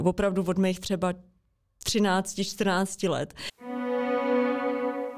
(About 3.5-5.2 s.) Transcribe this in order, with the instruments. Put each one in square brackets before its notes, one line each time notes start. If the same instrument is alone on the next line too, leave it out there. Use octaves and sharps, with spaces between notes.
[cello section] B3 C#4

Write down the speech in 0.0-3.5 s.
Opravdu od mých třeba 13-14 let.